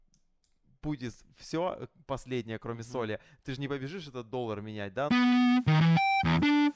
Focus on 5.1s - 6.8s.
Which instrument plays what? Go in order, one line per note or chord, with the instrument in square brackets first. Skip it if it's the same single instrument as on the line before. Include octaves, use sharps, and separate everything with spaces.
[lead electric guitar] B3
D#3
E3
G5
E2
D4